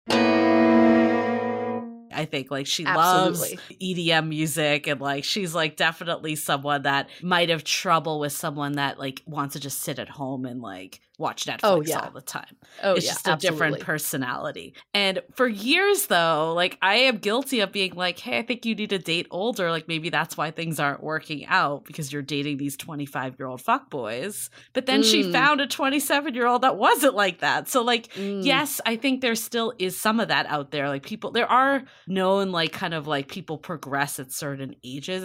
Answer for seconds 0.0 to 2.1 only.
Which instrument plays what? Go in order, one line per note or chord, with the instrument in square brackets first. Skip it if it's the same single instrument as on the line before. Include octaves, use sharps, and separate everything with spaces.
[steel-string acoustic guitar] A2 B3 [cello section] A#3 [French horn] E4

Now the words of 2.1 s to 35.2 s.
I think like she Absolutely. loves EDM music and like she's like definitely someone that might have trouble with someone that like wants to just sit at home and like watch Netflix oh, yeah. all the time. Oh, it's yeah, just a absolutely. different personality. And for years though, like I am guilty of being like, hey, I think you need to date older. Like maybe that's why things aren't working out because you're dating these 25 year old fuckboys. But then mm. she found a 27 year old that wasn't like that. So like, mm. yes, I think there still is some of that out there. Like people, there are known like kind of like people progress at certain ages.